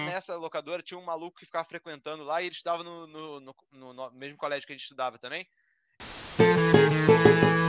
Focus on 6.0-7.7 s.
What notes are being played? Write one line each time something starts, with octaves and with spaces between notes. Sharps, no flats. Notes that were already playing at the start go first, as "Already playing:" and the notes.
F3 A4
E3
D#3 G#4
D#3
E3 A4
G#4
G#4